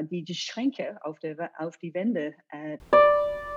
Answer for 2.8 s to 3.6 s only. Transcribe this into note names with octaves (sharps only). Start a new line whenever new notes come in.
D5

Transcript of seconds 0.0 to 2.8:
die, die Schränke auf, der, auf die Wände äh,